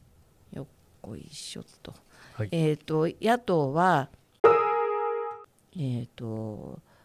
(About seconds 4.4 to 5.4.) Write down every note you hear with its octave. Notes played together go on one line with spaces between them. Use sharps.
G#4 A#4 D#6 E6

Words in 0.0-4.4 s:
よっこいしょっと,、はい。えー、と野党は、